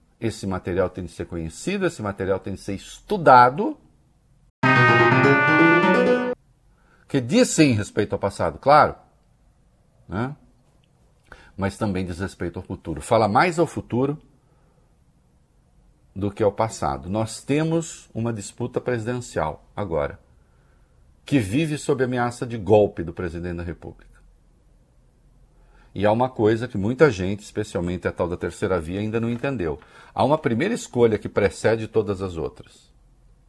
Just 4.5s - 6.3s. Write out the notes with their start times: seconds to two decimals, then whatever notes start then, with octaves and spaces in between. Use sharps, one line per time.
4.63 C3 D#4
4.76 B2
4.88 A#2
4.99 A#2
5.11 C3 D4
5.23 C#3
5.47 D#3
5.59 E3
5.71 F3
5.83 F#3
5.94 B3
6.06 B3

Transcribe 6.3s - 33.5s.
que diz sim respeito ao passado, claro. Né? Mas também diz respeito ao futuro. Fala mais ao futuro do que ao passado. Nós temos uma disputa presidencial agora, que vive sob ameaça de golpe do presidente da República. E há uma coisa que muita gente, especialmente a tal da terceira via, ainda não entendeu. Há uma primeira escolha que precede todas as outras.